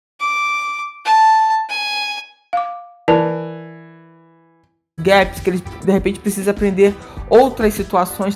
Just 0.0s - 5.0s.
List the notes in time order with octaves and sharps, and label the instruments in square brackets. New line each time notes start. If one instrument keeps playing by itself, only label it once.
[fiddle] D6
A5
G#5
[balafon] F5 D6
[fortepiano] E3 [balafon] A#4 D5 A5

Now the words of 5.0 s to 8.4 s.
gaps, que ele de repente precisa aprender outras situações